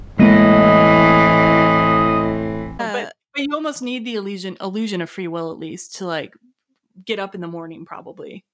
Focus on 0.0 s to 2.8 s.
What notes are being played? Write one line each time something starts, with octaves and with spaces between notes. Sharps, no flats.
A2 E3 G#3 A#3 C4 D#5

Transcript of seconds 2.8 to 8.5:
know, but, but you almost need the illusion, illusion of free will at least to like get up in the morning, probably.